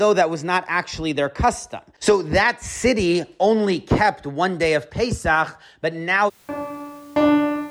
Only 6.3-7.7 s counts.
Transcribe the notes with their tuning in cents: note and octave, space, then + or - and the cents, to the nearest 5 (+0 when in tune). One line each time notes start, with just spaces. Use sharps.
D4 -25
D4 +5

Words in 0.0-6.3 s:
though that was not actually their custom. So that city only kept one day of Pesach, but now